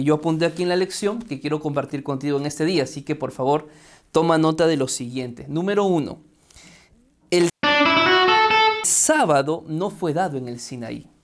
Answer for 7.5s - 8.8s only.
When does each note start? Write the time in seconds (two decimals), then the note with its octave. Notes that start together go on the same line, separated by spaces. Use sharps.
7.64 D4
7.86 E4
7.97 E4
8.07 F#4
8.28 A4
8.51 A4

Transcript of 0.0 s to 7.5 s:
yo apunté aquí en la lección que quiero compartir contigo en este día. Así que por favor, toma nota de lo siguiente. Número uno, el